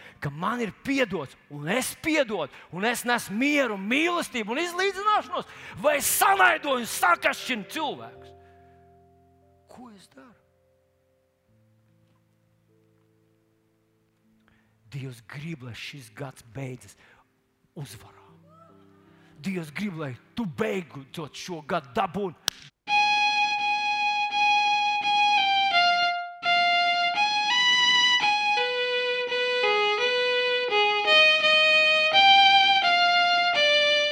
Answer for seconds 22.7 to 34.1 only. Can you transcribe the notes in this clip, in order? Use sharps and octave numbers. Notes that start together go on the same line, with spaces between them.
G#5
G#5
G#5
G#5
G5
F5
F5
G#5
B5
G#5
B4
B4
G#4
B4
G#4
D#5
D#5
G5
F5
D5